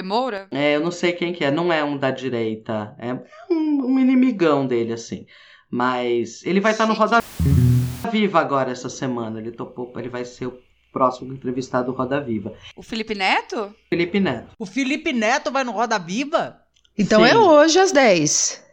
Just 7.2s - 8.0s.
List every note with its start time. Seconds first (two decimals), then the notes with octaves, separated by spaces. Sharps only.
7.40 E2
7.45 C#3
7.51 F2
7.57 B2